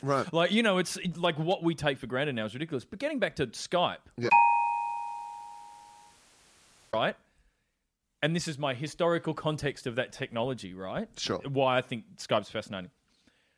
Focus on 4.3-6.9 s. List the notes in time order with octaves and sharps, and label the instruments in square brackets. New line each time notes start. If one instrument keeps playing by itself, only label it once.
[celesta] G#5 A#5 D#7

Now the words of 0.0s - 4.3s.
Right. Like, you know, it's like what we take for granted now is ridiculous. But getting back to Skype, yeah.